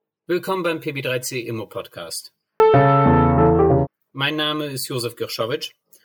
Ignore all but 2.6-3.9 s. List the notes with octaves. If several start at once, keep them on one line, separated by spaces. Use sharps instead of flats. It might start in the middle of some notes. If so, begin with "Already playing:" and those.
Already playing: A4
C#3
E2
E3 A4
G4
C#3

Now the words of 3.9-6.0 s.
Mein Name ist Josef Girschowitsch,